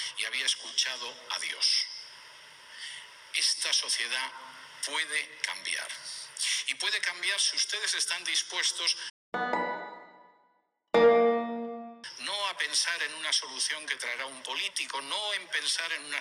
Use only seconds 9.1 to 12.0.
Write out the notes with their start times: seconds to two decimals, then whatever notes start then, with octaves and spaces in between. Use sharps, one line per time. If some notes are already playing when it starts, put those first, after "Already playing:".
9.34 B3
9.53 B5
10.94 A#3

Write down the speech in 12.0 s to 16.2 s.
no a pensar en una solución que traerá un político, no en pensar en una